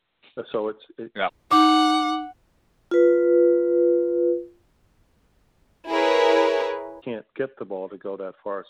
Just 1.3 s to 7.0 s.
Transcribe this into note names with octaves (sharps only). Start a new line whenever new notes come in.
D#4 F#5 D6
F4 B4
E4 G#4 A#4 B4 C#5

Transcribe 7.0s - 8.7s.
can't get the ball to go that far.